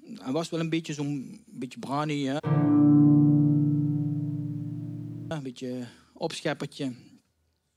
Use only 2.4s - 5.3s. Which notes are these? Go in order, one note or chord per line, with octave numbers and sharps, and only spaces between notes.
A#2 D3 E3